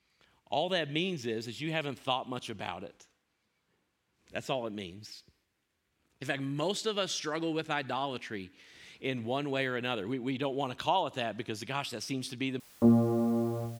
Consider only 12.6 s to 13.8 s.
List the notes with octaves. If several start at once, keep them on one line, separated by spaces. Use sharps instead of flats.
A#2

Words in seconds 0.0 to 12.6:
all that means is, is you haven't thought much about it. That's all it means. In fact, most of us struggle with idolatry in one way or another. We, we don't want to call it that because, gosh, that seems to be the